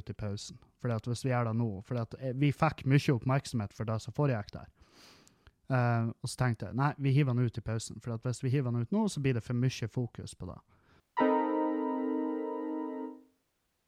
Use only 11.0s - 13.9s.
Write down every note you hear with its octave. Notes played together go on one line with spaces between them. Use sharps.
C4 D#4 A4 A#4 A#5 B5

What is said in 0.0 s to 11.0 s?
ut i pausen. Fordi at hvis vi gjør det nå For at vi fikk mye oppmerksomhet for det som foregikk der. Uh, og så tenkte jeg nei, vi hiver den ut i pausen, for hvis vi hiver den ut nå, så blir det for mye fokus på det.